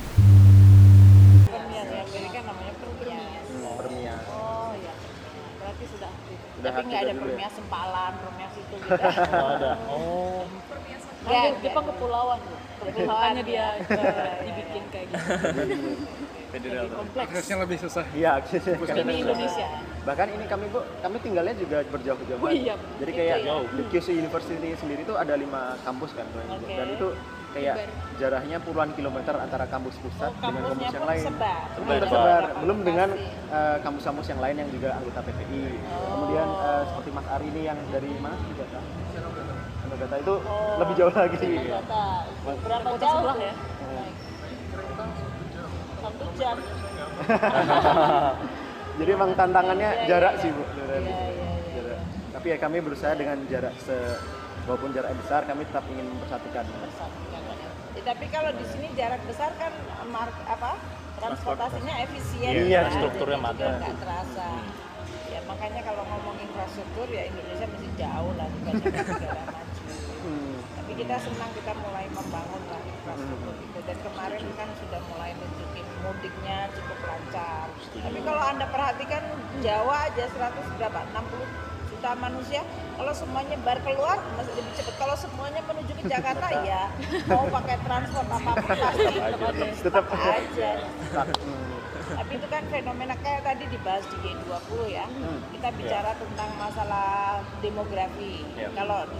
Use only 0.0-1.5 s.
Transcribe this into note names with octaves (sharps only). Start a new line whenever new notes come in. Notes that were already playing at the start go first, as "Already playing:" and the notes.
G2